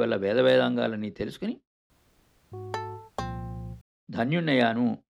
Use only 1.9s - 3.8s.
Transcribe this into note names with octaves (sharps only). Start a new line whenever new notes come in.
G#2 F#4
A4
C2 A#2 F3 C4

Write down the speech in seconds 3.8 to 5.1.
ధన్యున్నయ్యాను